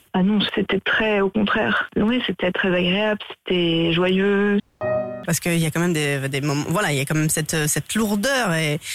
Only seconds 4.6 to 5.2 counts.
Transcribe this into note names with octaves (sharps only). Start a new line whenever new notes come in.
B2 G3 D#5